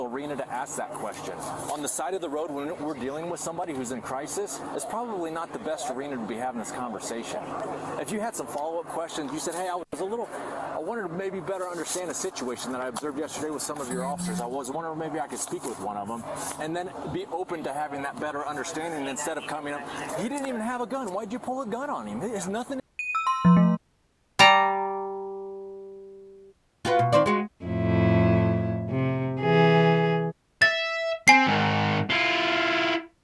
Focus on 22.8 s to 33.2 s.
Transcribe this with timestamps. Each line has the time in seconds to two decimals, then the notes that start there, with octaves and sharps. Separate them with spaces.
22.99 D#7
23.15 E6
23.27 C6
23.45 F3
23.57 A3
24.39 G3 D5 A#5
26.85 F4 F#4 B4
26.99 B2
27.12 D#3 C4 D5
27.26 G#3 F#4
27.65 F2 A2 E4
28.89 C3
29.41 E3 G#4
30.62 E5 A6
31.28 C4 G#5 C7
31.46 G#2 D#3
32.10 E4 F4